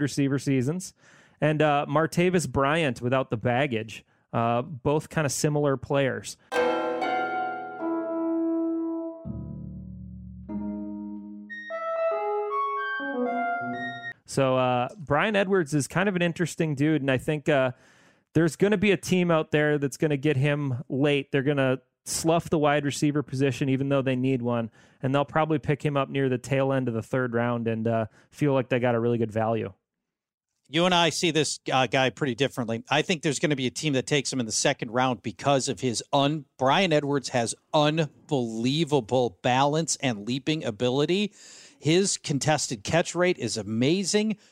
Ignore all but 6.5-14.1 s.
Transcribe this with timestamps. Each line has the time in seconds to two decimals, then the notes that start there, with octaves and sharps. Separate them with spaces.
6.52 B2 E3 C4
7.01 G#3 F4 F5 F#5
7.78 A3 E4
9.25 D2 A#2 F#3
10.49 G#3 D#4
11.49 A#6
11.70 E5
11.96 E6
12.11 G#4
12.50 C#6
12.77 G6
13.00 C#4
13.13 B3
13.26 F5
13.61 B2
13.73 A#6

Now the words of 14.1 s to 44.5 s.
So uh, Bryan Edwards is kind of an interesting dude, and I think uh, there's going to be a team out there that's going to get him late. They're going to slough the wide receiver position, even though they need one, and they'll probably pick him up near the tail end of the third round and uh, feel like they got a really good value. You and I see this uh, guy pretty differently. I think there's going to be a team that takes him in the second round because of his un. Bryan Edwards has unbelievable balance and leaping ability. His contested catch rate is amazing.